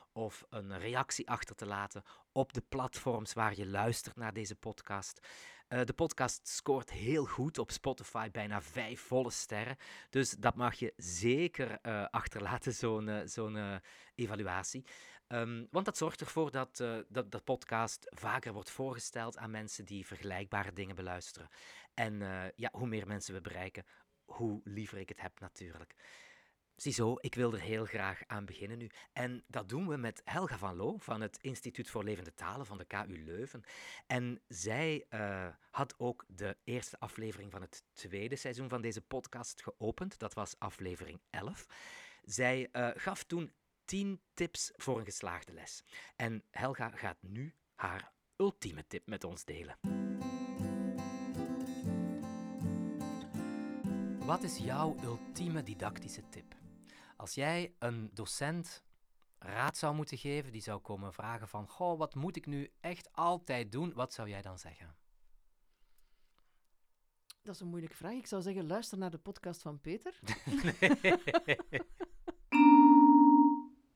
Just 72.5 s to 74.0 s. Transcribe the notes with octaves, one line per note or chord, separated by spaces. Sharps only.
B3 C#4 D4 A#5